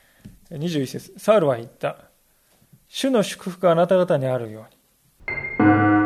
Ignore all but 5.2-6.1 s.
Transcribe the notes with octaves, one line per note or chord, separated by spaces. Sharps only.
C7
G#2